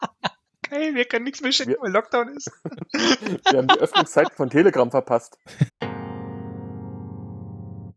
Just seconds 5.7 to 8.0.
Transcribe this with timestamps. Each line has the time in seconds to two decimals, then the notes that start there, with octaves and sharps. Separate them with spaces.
5.82 F2 G#2 C3 F#3 A#3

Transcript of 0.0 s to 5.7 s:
Geil, wir können nichts mehr schicken, Wir- weil Lockdown ist. Wir haben die Öffnungszeiten von Telegram verpasst.